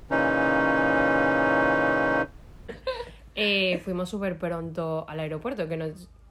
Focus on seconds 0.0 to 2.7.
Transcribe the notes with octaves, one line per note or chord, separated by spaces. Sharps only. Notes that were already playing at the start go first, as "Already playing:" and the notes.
A#2 C#3 E3 C#4 D#4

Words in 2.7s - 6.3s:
eh, fuimos súper pronto al aeropuerto, que nos,